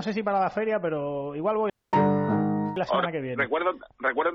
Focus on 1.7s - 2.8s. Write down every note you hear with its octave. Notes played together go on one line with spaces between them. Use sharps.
G2 D3 A#5
G#2 D#3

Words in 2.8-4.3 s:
la semana que viene. Recuerdo, recuerdo